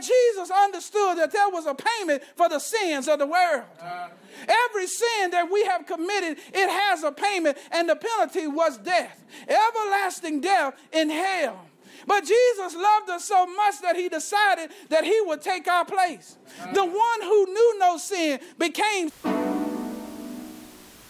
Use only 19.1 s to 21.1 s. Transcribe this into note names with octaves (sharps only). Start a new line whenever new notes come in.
G3 A3 B3 D4 D#4 F#4